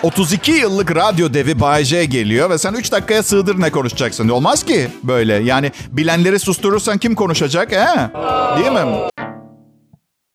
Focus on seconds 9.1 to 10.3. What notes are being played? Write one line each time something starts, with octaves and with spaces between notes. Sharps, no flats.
A2 D3 A#3 D4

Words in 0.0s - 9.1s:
32 yıllık radyo devi Bay J geliyor ve sen 3 dakikaya sığdır ne konuşacaksın? Olmaz ki böyle. Yani bilenleri susturursan kim konuşacak? He? Değil mi?